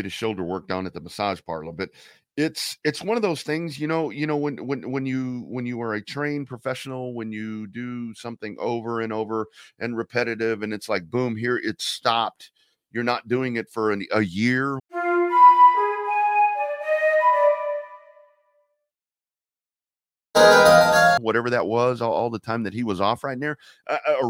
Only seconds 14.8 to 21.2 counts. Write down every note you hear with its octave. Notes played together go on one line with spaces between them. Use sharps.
F4
B5
G#4
G#5
D5
D#5
B5
D5
G#3 B3 G#4 A#4 C5
B4 G5
D#5 F5 D#6
A5
C#5 F5